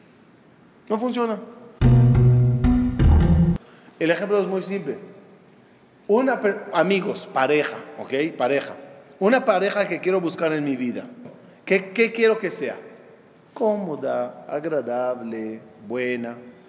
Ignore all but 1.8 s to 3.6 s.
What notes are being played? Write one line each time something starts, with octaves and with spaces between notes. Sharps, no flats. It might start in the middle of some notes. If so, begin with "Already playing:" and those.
B2 A#3
B2
B3
D#1 A2
E3 F3